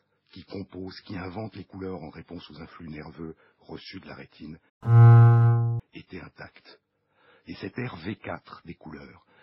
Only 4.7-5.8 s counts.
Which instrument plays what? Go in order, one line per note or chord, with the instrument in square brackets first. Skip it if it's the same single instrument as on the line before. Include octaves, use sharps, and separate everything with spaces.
[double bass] A#2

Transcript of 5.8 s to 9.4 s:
était intact. Et cet air V4 des couleurs